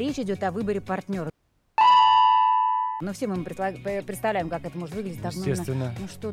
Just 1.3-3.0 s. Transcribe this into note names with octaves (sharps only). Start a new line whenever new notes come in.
A5 B5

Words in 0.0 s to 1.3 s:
речь идет о выборе партнера.